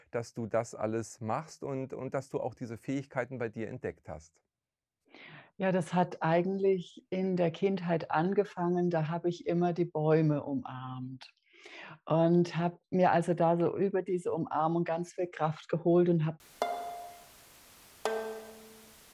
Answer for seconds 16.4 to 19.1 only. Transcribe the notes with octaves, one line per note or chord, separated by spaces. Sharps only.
F5
A3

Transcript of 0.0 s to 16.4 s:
dass du das alles machst und, und dass du auch diese Fähigkeiten bei dir entdeckt hast? Ja, das hat eigentlich in der Kindheit angefangen. Da habe ich immer die Bäume umarmt und habe mir also da so über diese Umarmung ganz viel Kraft geholt und habe